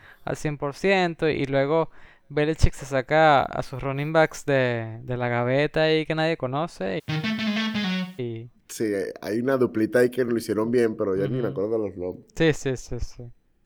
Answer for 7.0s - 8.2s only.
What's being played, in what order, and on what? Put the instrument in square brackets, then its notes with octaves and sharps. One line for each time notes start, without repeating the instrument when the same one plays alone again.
[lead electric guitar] D#3
A3
A3
G#3
A3
G#3
F#3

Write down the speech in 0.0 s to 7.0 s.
al 100%. Y luego Belichick se saca a sus running backs de, la gaveta ahí que nadie conoce.